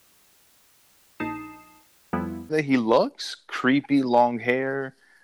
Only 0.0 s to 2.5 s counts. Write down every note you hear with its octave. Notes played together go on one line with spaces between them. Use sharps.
A#1 D#4 A5 D#6 C7 E7
F2 F3 G3 B3 E4